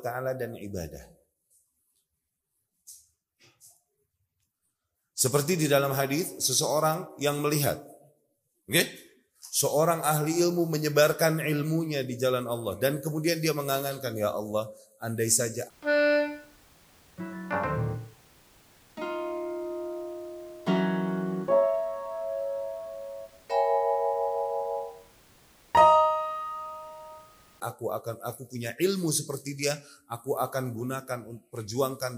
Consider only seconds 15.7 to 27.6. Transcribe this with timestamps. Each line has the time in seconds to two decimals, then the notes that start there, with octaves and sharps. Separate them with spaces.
15.85 D4
17.18 F#3 E4
17.33 A6
17.51 G2 C#3 D4
17.63 D#2 D3 D#3 C4 C5
17.76 A#2
18.97 D#4 F4
20.66 E3 F#3 C#4 E4 F#4 A#4
21.48 C#5 E5 A#5
23.50 A#4 C#5 E5 G5 G#5 B5
25.75 D#5 A#5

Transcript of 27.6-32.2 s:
aku akan aku punya ilmu seperti dia, aku akan gunakan perjuangkan